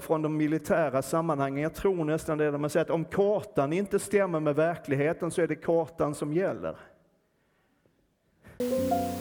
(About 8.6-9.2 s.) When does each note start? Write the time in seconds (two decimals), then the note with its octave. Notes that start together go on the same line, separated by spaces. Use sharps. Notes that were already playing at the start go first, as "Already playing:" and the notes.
Already playing: B3 B4
8.71 C5
8.77 F#2
8.91 F5